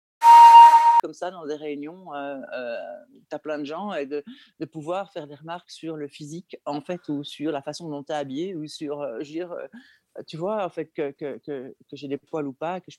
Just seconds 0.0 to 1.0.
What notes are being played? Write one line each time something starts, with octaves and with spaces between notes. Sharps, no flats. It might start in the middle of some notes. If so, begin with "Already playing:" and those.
A#5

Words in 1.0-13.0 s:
comme ça dans des réunions euh, euh, où tu as plein de gens et de, de pouvoir faire des remarques sur le physique, en fait, ou sur la façon dont tu es habillé, ou sur, euh, je veux dire, euh, tu vois, en fait, que, que, que, que j'ai des poils ou pas, que je